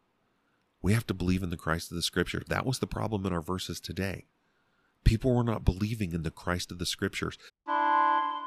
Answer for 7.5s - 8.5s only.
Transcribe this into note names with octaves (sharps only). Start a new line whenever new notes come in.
D4 E4 C6